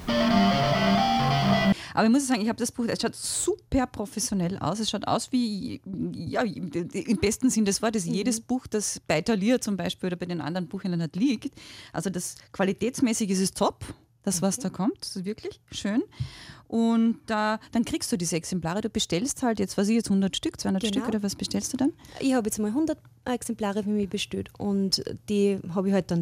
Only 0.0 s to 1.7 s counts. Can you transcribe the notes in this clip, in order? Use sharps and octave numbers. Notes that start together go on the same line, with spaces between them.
A#3 D5
E5
G3 F5
C#3 C#5
D5
G3 E5
F5
A#3 G5
C#3
F5
G3
E5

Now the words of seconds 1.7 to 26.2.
Aber ich muss sagen, ich habe das Buch, es schaut super professionell aus. Es schaut aus wie, ja, im besten Sinn des Wortes, mhm. jedes Buch, das bei Thalia zum Beispiel oder bei den anderen Buchhändlern hat, liegt. Also das qualitätsmäßig ist es top das, was da kommt. Das ist wirklich schön. Und äh, dann kriegst du diese Exemplare. Du bestellst halt jetzt, was ich jetzt 100 Stück, 200 genau. Stück oder was bestellst du dann? Ich habe jetzt mal 100 Exemplare für mich bestellt und die habe ich halt dann